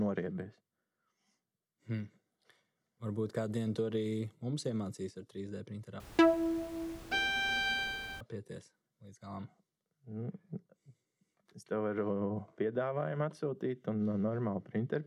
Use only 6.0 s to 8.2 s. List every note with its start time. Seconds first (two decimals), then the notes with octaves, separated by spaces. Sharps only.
6.19 E4
7.12 G5